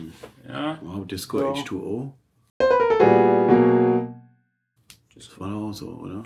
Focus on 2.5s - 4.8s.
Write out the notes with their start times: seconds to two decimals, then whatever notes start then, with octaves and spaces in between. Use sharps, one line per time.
2.60 C5
2.71 B4
2.80 A#4
2.90 A4
3.00 A#2 G3 B3 F#4 G#4
3.48 B2 F#3 A#3